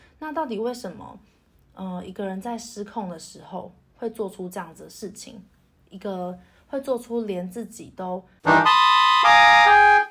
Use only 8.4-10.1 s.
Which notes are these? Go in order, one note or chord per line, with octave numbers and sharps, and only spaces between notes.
G2 D#3 E3 D4 D#4
A5 B5 C6 D#6
F5 G#5 A#5 D6 D#6
G#4 G5 G#5